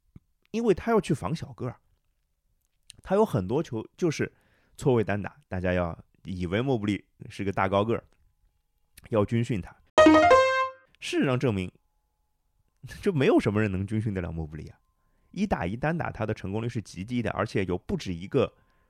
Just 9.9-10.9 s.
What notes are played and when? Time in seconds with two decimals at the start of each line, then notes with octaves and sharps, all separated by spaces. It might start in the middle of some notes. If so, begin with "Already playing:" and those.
9.98 D#5
10.06 D#4
10.14 D#5
10.22 F5
10.31 C5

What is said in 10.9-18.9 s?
事实上证明，就没有什么人能军训得了莫布利啊！一打一单打，他的成功率是极低的，而且有不止一个